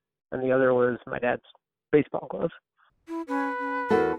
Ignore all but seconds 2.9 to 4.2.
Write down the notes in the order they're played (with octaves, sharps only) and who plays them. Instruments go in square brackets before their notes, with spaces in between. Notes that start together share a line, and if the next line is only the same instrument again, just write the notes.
[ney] E4
[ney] C#4 [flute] B4
[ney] C#4
[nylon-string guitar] E2 F#4 A4 [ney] A#4